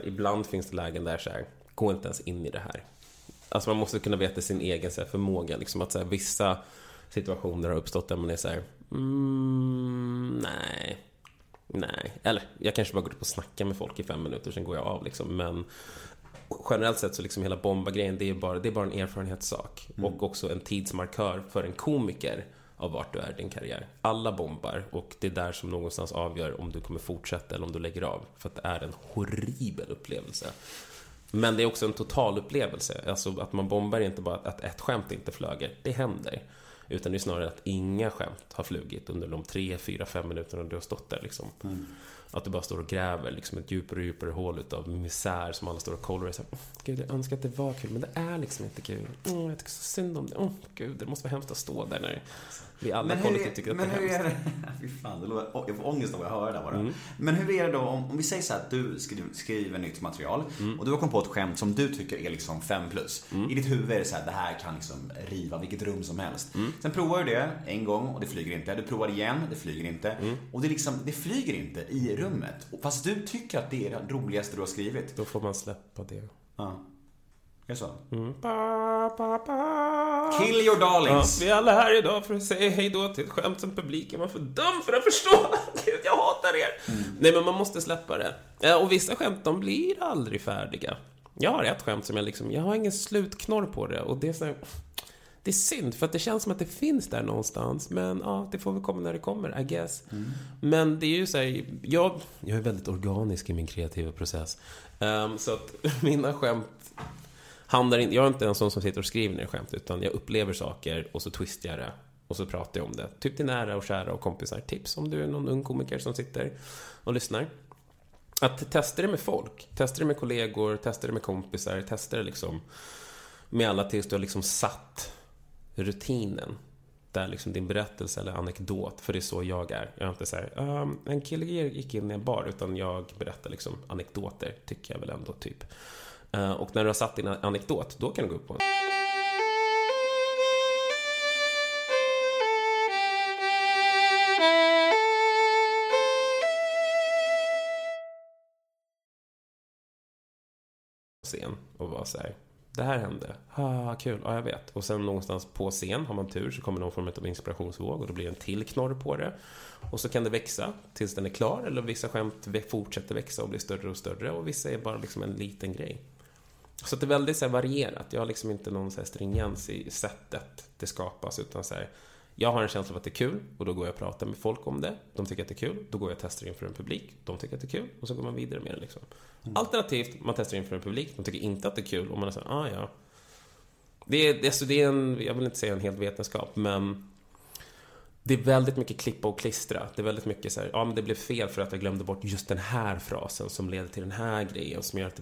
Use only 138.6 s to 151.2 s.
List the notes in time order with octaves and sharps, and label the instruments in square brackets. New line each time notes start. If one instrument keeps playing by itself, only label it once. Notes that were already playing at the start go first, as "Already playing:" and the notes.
Already playing: [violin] G4
G4
A4
C5
C5
D5
C5
A4
G4
G4
E4
A4
C5
E5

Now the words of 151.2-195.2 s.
scen och vara så här, det här hände, ha kul, ja jag vet. Och sen någonstans på scen, har man tur, så kommer någon form av inspirationsvåg och då blir det en till knorr på det. Och så kan det växa tills den är klar, eller vissa skämt fortsätter växa och blir större och större och vissa är bara liksom en liten grej. Så det är väldigt så här, varierat. Jag har liksom inte någon så här, stringens i sättet det skapas, utan så här, jag har en känsla av att det är kul och då går jag och pratar med folk om det. De tycker att det är kul. Då går jag och testar inför en publik. De tycker att det är kul och så går man vidare med det. Liksom. Mm. Alternativt, man testar inför en publik. De tycker inte att det är kul och man är så ah ja. Det är, alltså, det är en, jag vill inte säga en helt vetenskap, men det är väldigt mycket klippa och klistra. Det är väldigt mycket så här, ja men det blev fel för att jag glömde bort just den här frasen som leder till den här grejen som gör att det